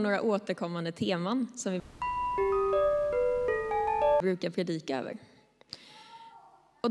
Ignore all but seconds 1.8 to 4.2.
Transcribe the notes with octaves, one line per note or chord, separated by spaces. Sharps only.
B5
G4
D#6
D5
B4
A4
G#5
A5
D5